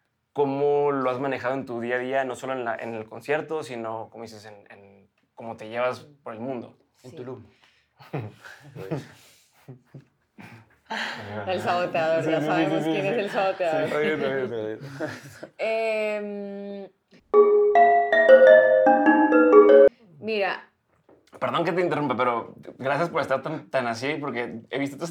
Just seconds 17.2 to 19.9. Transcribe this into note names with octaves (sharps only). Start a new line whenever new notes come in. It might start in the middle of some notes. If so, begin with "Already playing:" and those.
G#4
F5
E5
C5
D#5
D4
D#4
B4
G#4
C#5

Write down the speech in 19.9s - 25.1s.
mira. Perdón que te interrumpa, pero gracias por estar tan, tan así, porque he visto tus